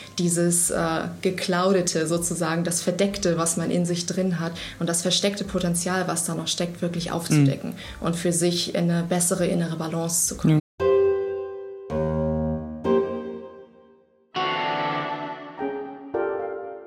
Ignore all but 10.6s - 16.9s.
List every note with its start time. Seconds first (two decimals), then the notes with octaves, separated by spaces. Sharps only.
10.80 G4 B4 C5
11.90 D#2
12.84 A#3 D#4 G4 C5
14.36 D3 E3 C4 D4 F#4 E5
15.58 C#4 G#4 G5 A#5
16.14 F4 G4 A4 A#4 D5 G5
16.39 F5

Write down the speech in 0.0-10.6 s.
dieses äh, sozusagen sozusagen das Verdeckte, was man in sich drin hat und das versteckte Potenzial, was da noch steckt, wirklich aufzudecken mhm. und für sich in eine bessere innere Balance zu kommen.